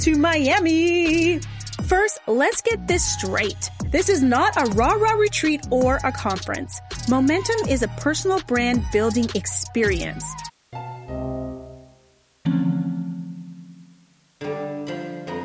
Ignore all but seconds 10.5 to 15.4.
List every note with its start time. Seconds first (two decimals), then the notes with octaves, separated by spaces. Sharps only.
10.73 B2 F5 A5
11.08 C#2 C3 D#5
12.45 D3 E3 F3 A3 C4 C#4
14.41 D3 G3
14.87 F3 B5
15.27 F2 B3 A#5